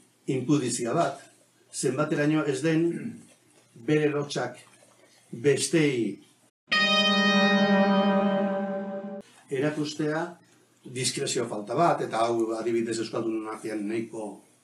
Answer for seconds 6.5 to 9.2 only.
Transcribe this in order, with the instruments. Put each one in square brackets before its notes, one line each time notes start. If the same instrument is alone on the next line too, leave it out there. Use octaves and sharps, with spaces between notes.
[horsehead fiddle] G3 G#3 [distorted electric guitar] D#5